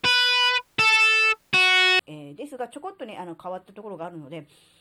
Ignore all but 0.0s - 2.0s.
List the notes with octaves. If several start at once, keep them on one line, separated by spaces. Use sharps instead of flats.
B4
A4
F#4